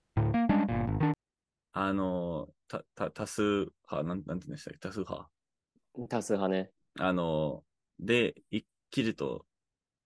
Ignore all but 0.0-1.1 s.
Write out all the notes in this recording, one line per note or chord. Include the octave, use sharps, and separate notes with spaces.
D2 A2
A#3
G3 G#3 C#4 D4
G1 A#2
G#1
D#3 D4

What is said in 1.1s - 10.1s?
あの、た、た、多数派、なん、なんて言うんでしたっけ？多数派？多数派ね。あの、で、生きると、